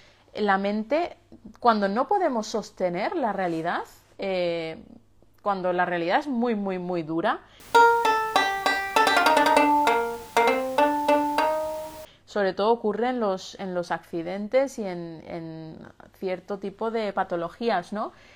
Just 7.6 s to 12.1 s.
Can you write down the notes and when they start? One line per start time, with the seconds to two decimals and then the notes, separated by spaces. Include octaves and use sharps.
7.75 A#4
8.05 A4
8.36 G4
8.66 G4
8.96 A4
9.07 G4
9.16 F4
9.26 D#4
9.37 D4
9.46 D#4
9.57 D4
9.87 A#3
10.37 A#3
10.47 C4
10.78 D4
11.08 D4
11.38 D#4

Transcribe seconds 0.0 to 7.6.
la mente, cuando no podemos sostener la realidad, eh, cuando la realidad es muy, muy, muy dura,